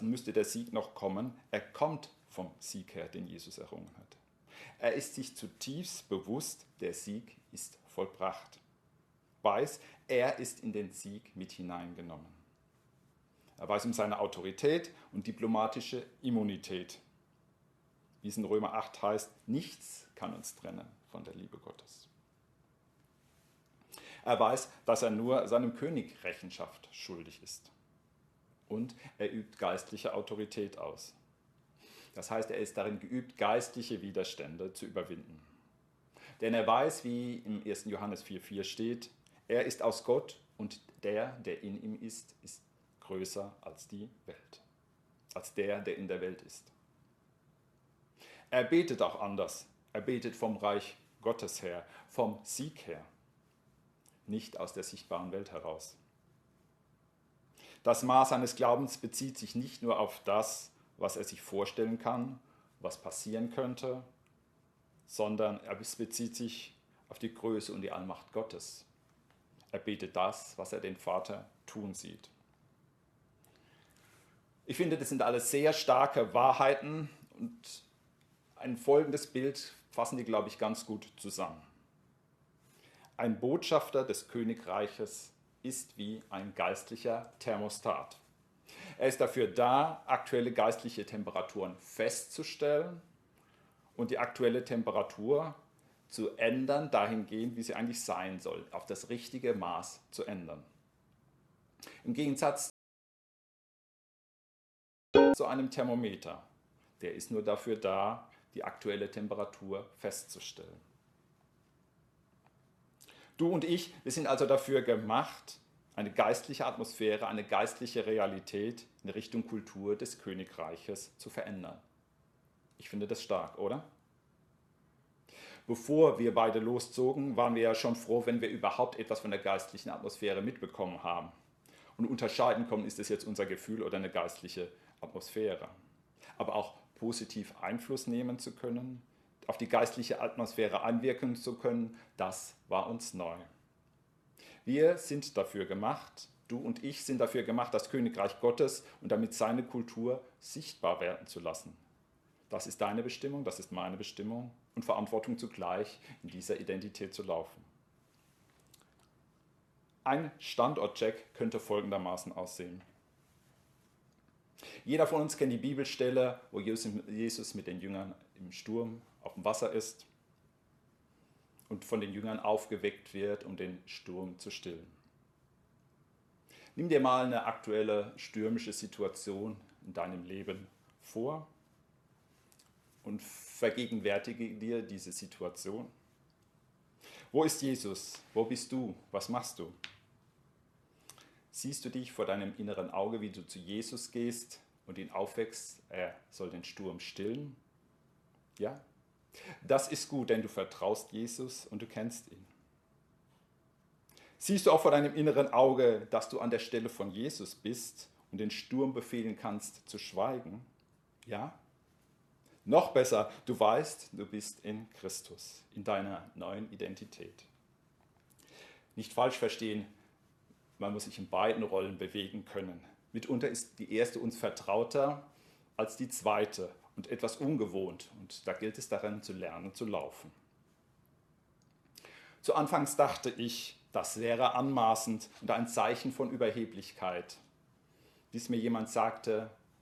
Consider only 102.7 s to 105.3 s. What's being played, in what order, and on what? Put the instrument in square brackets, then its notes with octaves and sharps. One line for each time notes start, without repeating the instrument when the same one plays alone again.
[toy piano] C#4 C#5 G#5 [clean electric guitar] G#4 A#4 A#5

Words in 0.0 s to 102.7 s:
müsste der Sieg noch kommen. Er kommt vom Sieg her, den Jesus errungen hat. Er ist sich zutiefst bewusst, der Sieg ist vollbracht. Weiß, er ist in den Sieg mit hineingenommen. Er weiß um seine Autorität und diplomatische Immunität wie es in Römer 8 heißt, nichts kann uns trennen von der Liebe Gottes. Er weiß, dass er nur seinem König Rechenschaft schuldig ist. Und er übt geistliche Autorität aus. Das heißt, er ist darin geübt, geistliche Widerstände zu überwinden. Denn er weiß, wie im 1. Johannes 4,4 steht, er ist aus Gott und der, der in ihm ist, ist größer als die Welt, als der, der in der Welt ist. Er betet auch anders. Er betet vom Reich Gottes her, vom Sieg her, nicht aus der sichtbaren Welt heraus. Das Maß seines Glaubens bezieht sich nicht nur auf das, was er sich vorstellen kann, was passieren könnte, sondern es bezieht sich auf die Größe und die Allmacht Gottes. Er betet das, was er den Vater tun sieht. Ich finde, das sind alles sehr starke Wahrheiten und ein folgendes Bild fassen die, glaube ich, ganz gut zusammen. Ein Botschafter des Königreiches ist wie ein geistlicher Thermostat. Er ist dafür da, aktuelle geistliche Temperaturen festzustellen und die aktuelle Temperatur zu ändern, dahingehend, wie sie eigentlich sein soll, auf das richtige Maß zu ändern. Im Gegensatz